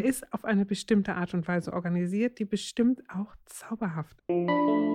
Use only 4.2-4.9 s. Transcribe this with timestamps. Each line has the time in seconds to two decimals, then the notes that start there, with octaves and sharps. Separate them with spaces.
4.29 F3
4.48 D4 B5
4.68 A3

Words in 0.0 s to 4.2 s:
ist auf eine bestimmte Art und Weise organisiert, die bestimmt auch zauberhaft